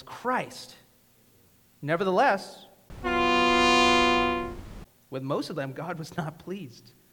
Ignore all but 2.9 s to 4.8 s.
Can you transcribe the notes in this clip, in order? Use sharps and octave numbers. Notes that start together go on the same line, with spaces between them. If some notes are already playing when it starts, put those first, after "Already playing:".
F#3 B3 F4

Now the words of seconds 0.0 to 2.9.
Christ. Nevertheless,